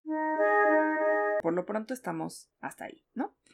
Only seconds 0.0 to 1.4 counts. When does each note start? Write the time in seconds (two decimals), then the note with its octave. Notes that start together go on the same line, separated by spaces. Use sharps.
0.06 D#4
0.37 G#4 D#5
0.67 D#4
0.99 G#4 D#5